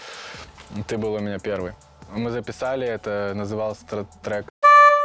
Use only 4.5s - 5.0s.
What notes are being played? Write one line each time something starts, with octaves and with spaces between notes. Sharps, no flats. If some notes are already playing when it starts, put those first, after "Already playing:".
D5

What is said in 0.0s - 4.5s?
ты был у меня первый. Мы записали это, назывался трек,